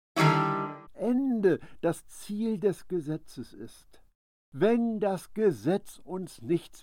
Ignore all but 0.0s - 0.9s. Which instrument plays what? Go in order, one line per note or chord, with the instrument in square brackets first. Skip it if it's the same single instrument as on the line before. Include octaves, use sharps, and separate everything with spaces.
[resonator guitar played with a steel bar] D3 D#3 G3 C#4 E4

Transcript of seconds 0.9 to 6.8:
Ende, das Ziel des Gesetzes ist. Wenn das Gesetz uns nichts